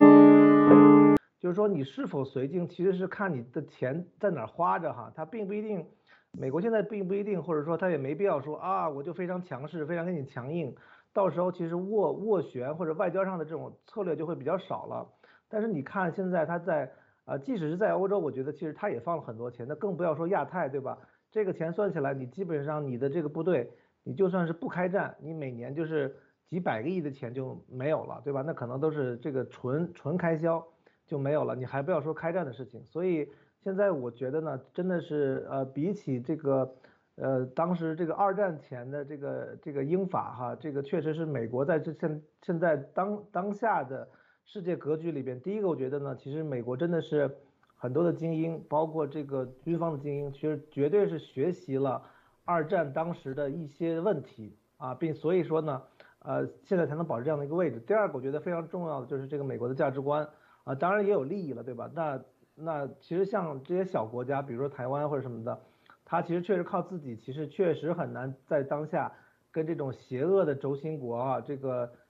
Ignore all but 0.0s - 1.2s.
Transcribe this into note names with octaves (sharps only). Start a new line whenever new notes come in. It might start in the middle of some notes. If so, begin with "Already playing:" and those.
Already playing: D3 G#3 D4
D3 G#3